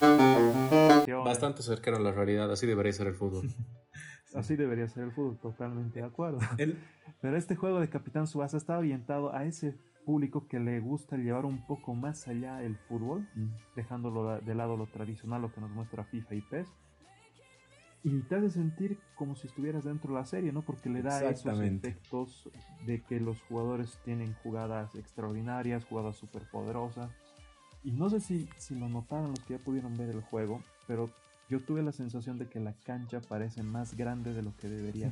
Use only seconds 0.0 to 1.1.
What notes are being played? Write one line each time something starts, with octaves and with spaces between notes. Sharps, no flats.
D3
C3
A#2
C3
D#3
D3